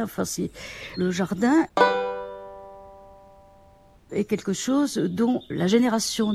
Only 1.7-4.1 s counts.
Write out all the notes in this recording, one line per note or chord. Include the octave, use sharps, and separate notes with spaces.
G3 B4